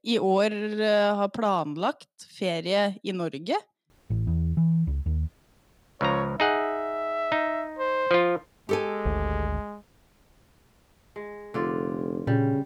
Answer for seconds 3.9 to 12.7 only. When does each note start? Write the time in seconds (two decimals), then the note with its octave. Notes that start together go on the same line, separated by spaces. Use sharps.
4.10 A1
4.27 E2
4.57 E3
4.87 C#2
5.06 D#2
6.01 C#2 F3 C#5 A#5
6.40 D#4 G#4 E5 F#5
7.32 D#4
7.79 C5
8.11 F3 F4
8.69 G#3 G4 A4 G#5
9.05 G#1 D2
11.16 G#3
11.54 F1 D3 F4 D5
12.27 A#2 C#3 G3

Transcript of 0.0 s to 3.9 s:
i år eh, har planlagt ferie i Norge,